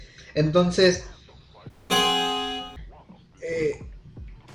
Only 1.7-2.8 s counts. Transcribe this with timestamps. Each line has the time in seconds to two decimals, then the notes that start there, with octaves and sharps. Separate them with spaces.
1.90 C4 G#4 C5 F#5 G#5